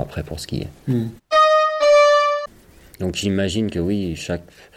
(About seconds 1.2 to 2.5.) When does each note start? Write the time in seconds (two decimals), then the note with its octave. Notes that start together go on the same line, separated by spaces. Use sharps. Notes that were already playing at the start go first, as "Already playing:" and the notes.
1.31 D#5
1.81 D5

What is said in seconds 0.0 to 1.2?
après pour skier.